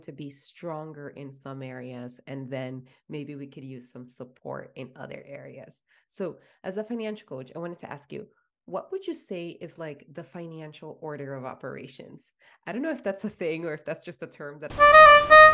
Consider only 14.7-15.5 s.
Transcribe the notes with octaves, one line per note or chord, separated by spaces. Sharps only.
D5
D#5
D5
D#5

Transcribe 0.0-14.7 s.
to be stronger in some areas and then maybe we could use some support in other areas. So, as a financial coach, I wanted to ask you, what would you say is like the financial order of operations? I don't know if that's a thing or if that's just a term that